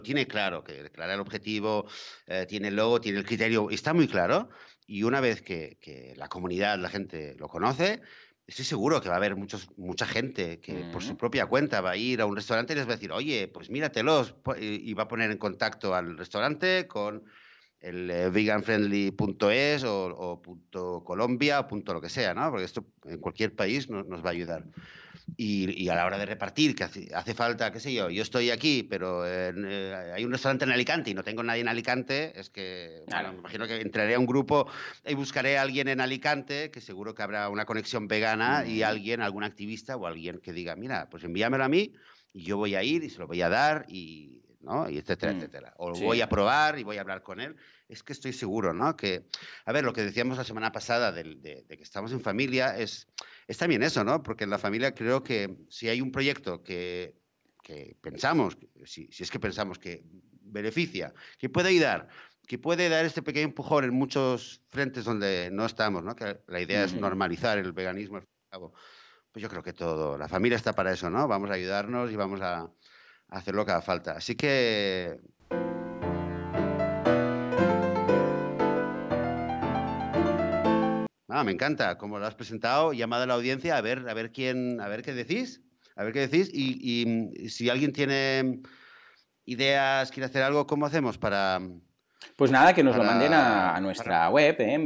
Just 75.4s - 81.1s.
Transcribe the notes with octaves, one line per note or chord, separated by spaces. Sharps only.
A2 F3 C4 B4
F2 D3 F3
F2 D3 G3 E5
E5
B2 B3 E4 D5
B4
G2 F3 C4 F4 C5
A4
C5
A4
D3 G3 C4 F4 B4
D3 G3 B3 E4 A4
B4
C5
E2 B2 B3 D5
F5
F5
G5
E2 C3 E3 A3 E4 A5
G5
A5
G5
F2 E3 A3 D4 F4 D5
D5
E5
E5
E3 A3 C4 A5
G5